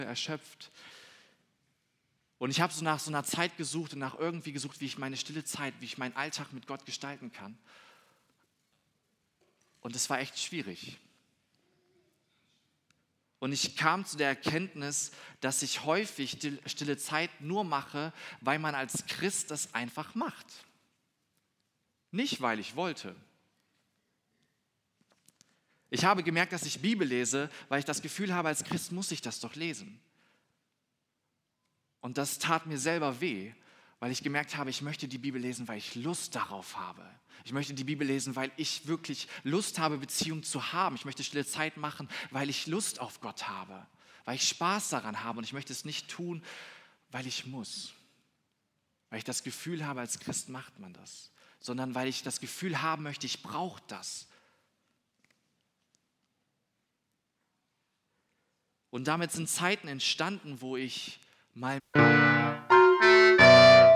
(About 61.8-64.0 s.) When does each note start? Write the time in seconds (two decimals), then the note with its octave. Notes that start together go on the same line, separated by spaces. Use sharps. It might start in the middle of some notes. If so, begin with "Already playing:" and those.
61.95 A#2 D3 B4
62.70 F4 F#4 A#5 C6 G6
63.01 A3 F#4
63.39 F#2 B2 D5 E5